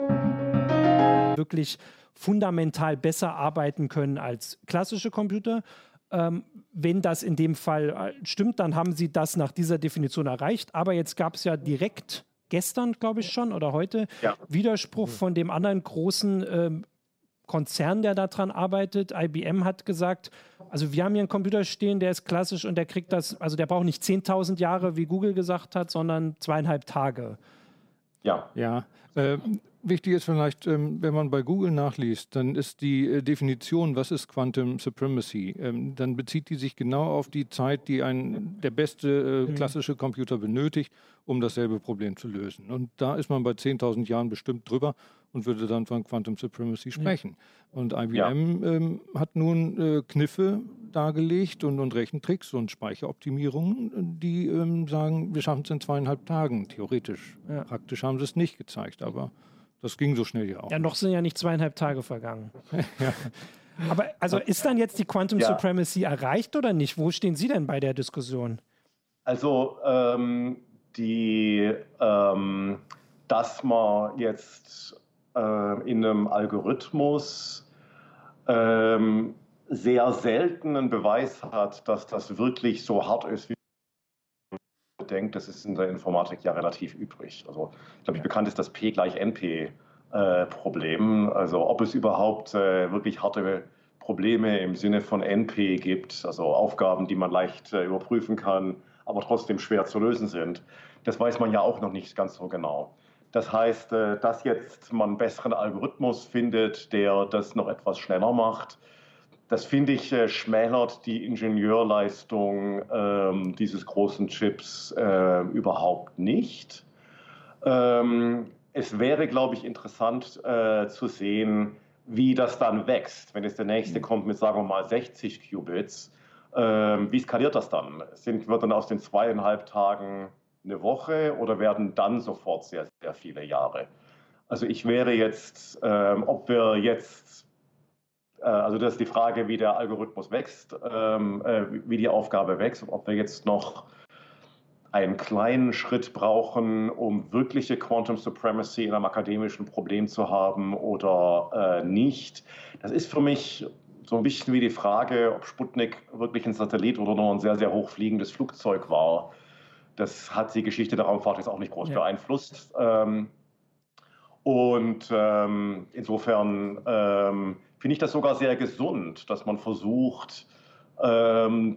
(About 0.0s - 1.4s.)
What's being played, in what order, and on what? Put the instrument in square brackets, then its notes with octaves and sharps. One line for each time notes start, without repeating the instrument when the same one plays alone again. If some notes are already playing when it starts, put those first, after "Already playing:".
Already playing: [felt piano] C#4 C#5
C3
C3
C#4
C3
F3 D#4 D#5
C4 F4 F5
C4 G#4 G#5
C4